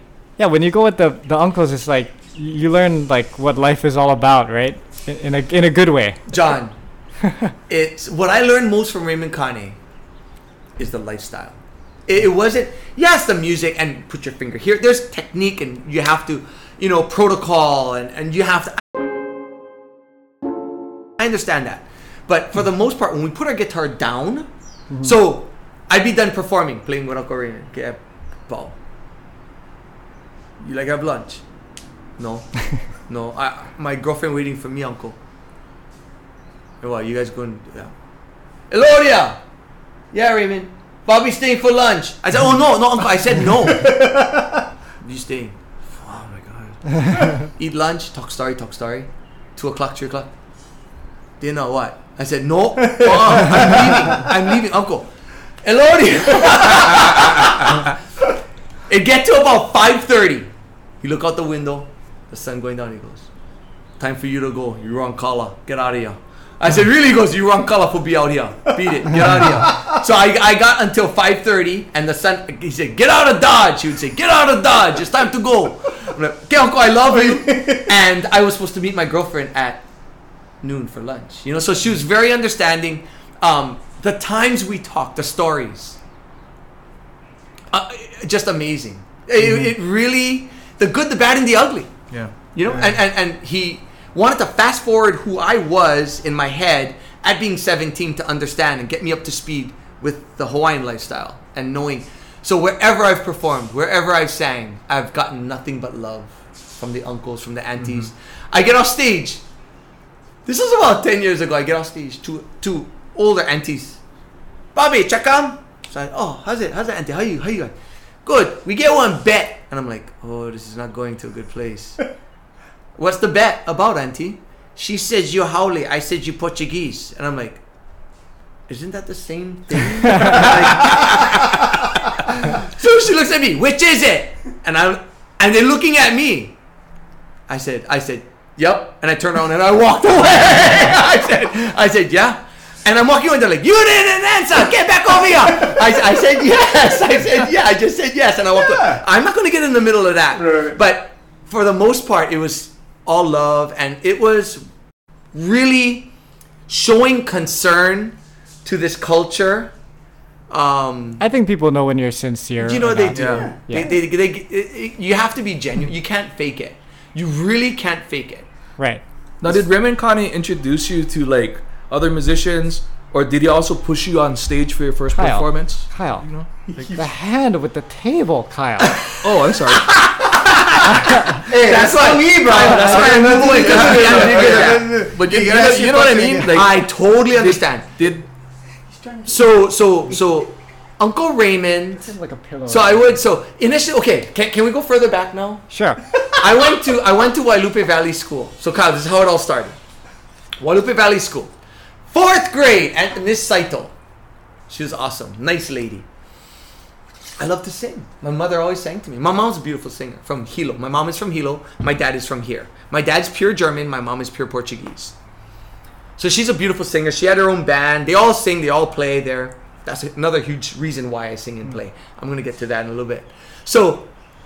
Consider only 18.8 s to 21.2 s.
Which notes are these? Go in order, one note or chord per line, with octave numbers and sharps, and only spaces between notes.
C#4 G#4 C5
C#4 E4 F4 A4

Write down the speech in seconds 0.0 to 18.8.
yeah, when you go with the the uncles, it's like you learn like what life is all about, right? In, a in a good way. John, it's what I learned most from Raymond Kane is the lifestyle. It, it wasn't yes the music and put your finger here. There's technique and you have to you know protocol and and you have to.